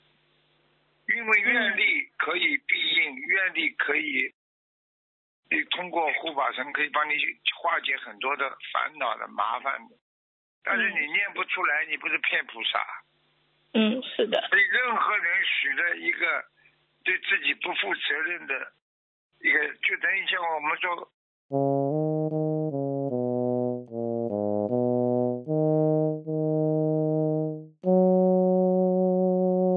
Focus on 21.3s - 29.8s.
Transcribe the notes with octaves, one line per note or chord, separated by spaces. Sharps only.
C#3
D#3
D#3
C#3
B2
A#2
G#2
B2
D#3
D#3
F#3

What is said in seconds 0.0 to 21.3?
因为愿力可以必应，愿力可以，你通过护法神可以帮你化解很多的烦恼的麻烦的。但是你念不出来，你不是骗菩萨。嗯，是的。所以任何人许的一个对自己不负责任的一个，就等于像我们说，